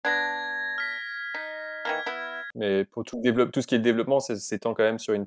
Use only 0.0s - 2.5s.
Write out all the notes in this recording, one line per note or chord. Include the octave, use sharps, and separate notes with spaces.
B3 D4 G#6 A#6
F6 B6
D#4 B6
D#3 E3 A#3 F6 G#6
B3 E4